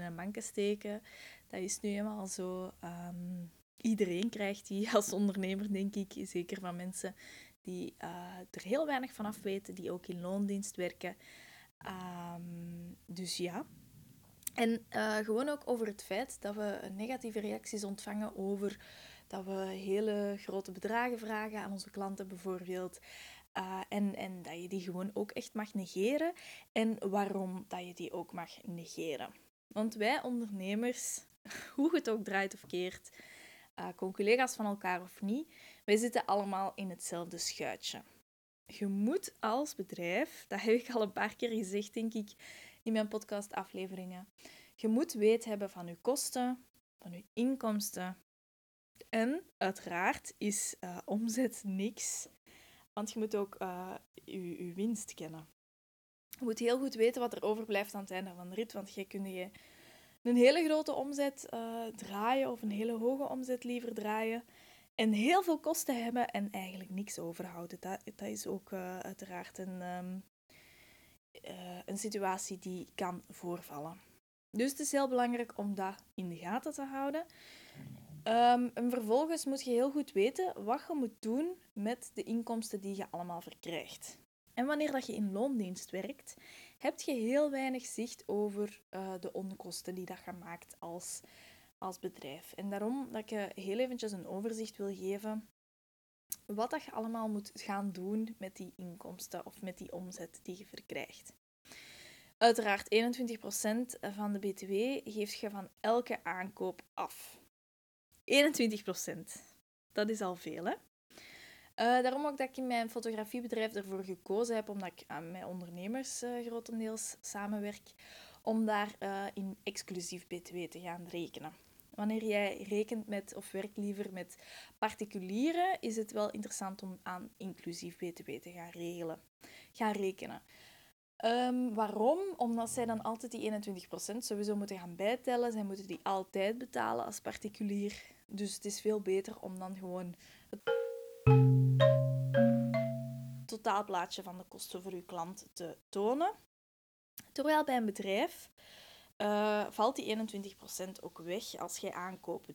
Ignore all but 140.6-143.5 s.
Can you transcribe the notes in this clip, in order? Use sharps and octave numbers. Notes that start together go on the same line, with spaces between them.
A#4 C5 G#5
C3 A4 G#5
C#5 D#5 C6
A#3 C#5
E5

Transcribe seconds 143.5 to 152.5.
totaalplaatje van de kosten voor uw klant te tonen. Terwijl bij een bedrijf uh, valt die 21% ook weg als jij aankopen